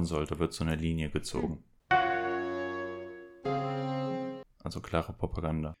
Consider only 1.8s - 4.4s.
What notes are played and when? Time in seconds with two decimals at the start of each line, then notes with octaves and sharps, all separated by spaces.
1.91 F#2 F4 F#4 C#5 F#5
3.45 C#3 C4 G#4 F5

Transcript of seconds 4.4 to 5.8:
Also klare Propaganda.